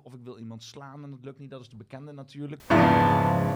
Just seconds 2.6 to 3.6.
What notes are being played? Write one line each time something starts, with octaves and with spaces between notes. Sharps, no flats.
A#1 E2 G#2 C#3 F3 B3 E4 A5